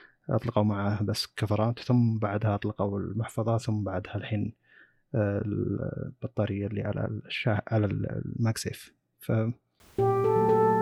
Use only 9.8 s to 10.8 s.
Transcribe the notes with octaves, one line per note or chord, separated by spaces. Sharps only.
A#2 G4
A4
F#3
A3
A4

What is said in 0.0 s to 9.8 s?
أطلقوا معه بس كفرات ثم بعدها أطلقوا المحفظة ثم بعدها الحين آه، البطارية اللي على الشا... على ال MagSafe ف